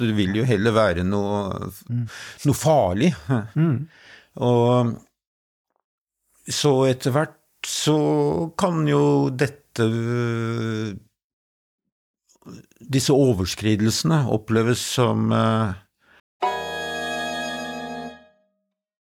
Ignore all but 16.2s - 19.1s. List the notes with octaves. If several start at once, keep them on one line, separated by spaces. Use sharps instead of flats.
E2 G3 A#3 D#5 F#5 G#5 B5 G#6